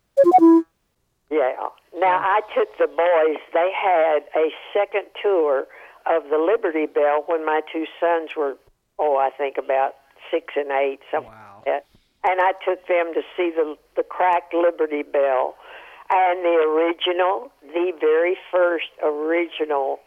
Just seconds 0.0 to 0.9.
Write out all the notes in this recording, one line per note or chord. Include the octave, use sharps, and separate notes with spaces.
C#5
F4
F#5
E4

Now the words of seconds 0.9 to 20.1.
Yeah. Now I took the boys. They had a second tour of the Liberty Bell when my two sons were, oh, I think about six and eight, something Wow. Like that. And I took them to see the the cracked Liberty Bell, and the original, the very first original